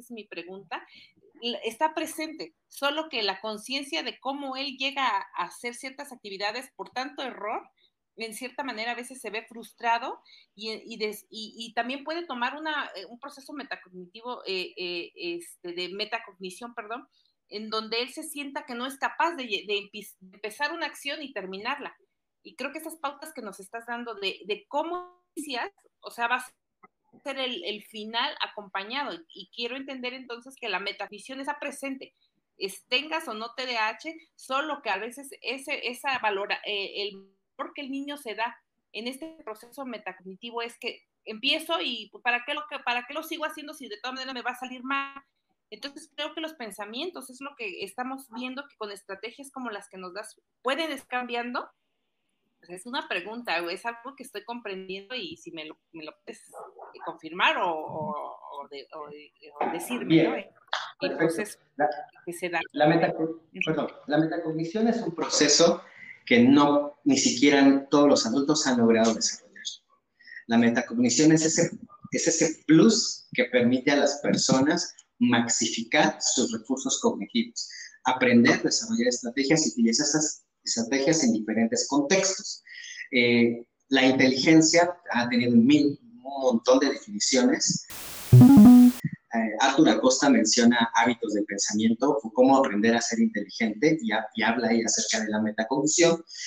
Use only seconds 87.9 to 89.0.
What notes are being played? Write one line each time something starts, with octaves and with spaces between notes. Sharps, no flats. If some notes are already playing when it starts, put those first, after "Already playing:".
B2
B3
C#4
G#3
B3